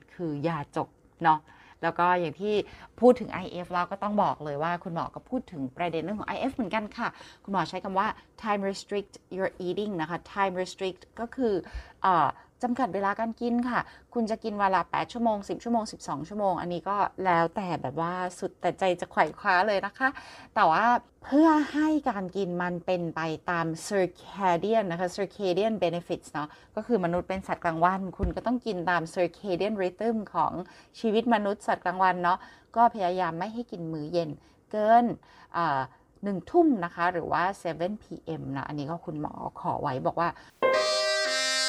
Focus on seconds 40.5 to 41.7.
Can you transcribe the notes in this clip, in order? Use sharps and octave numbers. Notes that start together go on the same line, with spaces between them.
C5
G4 D#5
C4